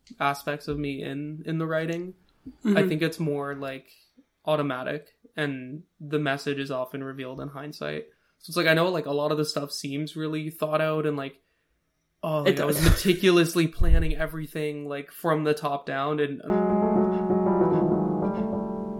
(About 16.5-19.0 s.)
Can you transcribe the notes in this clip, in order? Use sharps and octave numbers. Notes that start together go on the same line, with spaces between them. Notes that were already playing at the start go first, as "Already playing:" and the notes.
Already playing: F#3 G#3
G#3
A3
F#3 G#3
F#3 G#3
F3 G3
E3 F#3
D#3 F3
E3 F#3
F#3 G#3
G3 A3
G3 A3
G3 A3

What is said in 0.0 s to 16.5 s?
aspects of me in in the writing. I mm-hmm. think it's more like automatic and the message is often revealed in hindsight. So it's like I know like a lot of the stuff seems really thought out and like oh like, It I was meticulously planning everything like from the top down and in